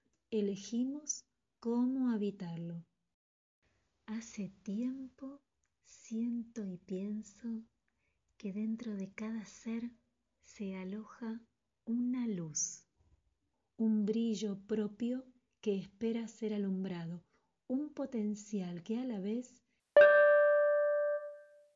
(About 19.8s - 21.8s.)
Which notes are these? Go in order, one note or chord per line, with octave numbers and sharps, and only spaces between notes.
D5 G6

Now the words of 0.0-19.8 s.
elegimos cómo habitarlo. Hace tiempo siento y pienso que dentro de cada ser se aloja una luz, un brillo propio que espera ser alumbrado, un potencial que a la vez